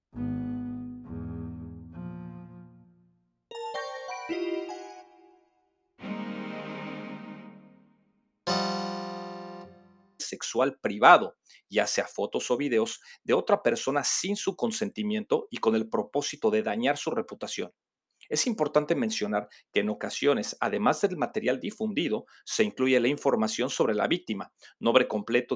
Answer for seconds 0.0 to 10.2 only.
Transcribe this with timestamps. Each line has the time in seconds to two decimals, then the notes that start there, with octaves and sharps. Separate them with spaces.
0.14 G#1 B3
1.04 E2 G#2
1.92 A#2 F3
3.51 A#4 A5
3.74 C5 D5 G5 C#6 G6 A#6
4.08 F#5 B5 D7
4.29 E4 F4 G4 D#5
4.69 F#5 G#5
5.98 D#3 G3 G#3 A#3 C4 D#4
8.47 F3 G3 D#5 F#5